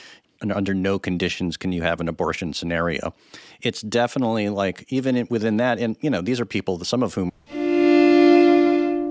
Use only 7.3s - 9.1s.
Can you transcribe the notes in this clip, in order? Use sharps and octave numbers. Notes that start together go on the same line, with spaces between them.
D4 F4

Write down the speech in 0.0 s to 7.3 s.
Under no conditions can you have an abortion scenario." It's definitely like even within that, and you know these are people, some of whom